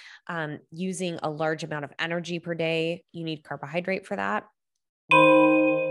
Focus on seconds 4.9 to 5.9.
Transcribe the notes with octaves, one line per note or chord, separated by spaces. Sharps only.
D#3 C5 B5 C6 D#7